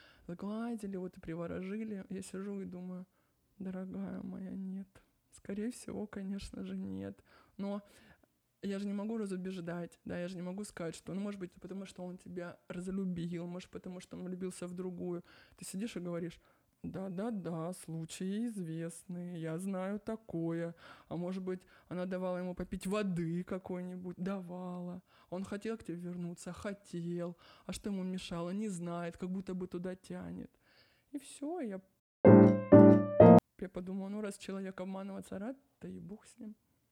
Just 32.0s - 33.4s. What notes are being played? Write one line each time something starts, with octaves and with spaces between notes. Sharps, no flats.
A2 G3 D4 C5
A2 G3 D4 D5
A2 F3 A#3 D#5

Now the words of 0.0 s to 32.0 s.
загладили, вот и приворожили, я сижу и думаю, дорогая моя, нет. Скорее всего, конечно же, нет. Но я же не могу разубеждать, да, я же не могу сказать, что, ну, может быть, потому что он тебя разлюбил, может, потому что он влюбился в другую. Ты сидишь и говоришь, да-да-да, случаи известные, я знаю такое. А может быть, она давала ему попить воды какой-нибудь, давала. Он хотел к тебе вернуться, хотел. А что ему мешало, не знает, как будто бы туда тянет. И все, я,